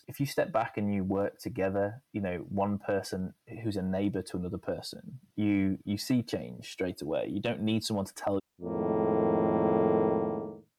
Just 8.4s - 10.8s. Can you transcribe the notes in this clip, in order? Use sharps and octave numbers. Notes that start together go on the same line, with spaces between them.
F2 A2 D#3 G#3 A#3